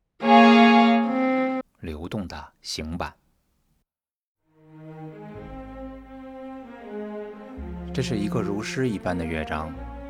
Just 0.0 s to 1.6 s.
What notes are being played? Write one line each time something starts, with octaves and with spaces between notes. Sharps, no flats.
A#3 G#4 C#5 F5 G#5
C4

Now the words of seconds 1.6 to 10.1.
流动的行板。这是一个如诗一般的乐章，